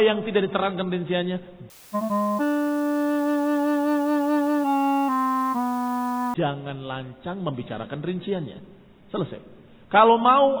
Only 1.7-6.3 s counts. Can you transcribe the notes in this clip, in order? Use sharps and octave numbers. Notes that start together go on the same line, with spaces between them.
G#3
A3
G#3
D4
C#4
C4
B3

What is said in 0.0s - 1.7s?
yang tidak diterangkan rinciannya,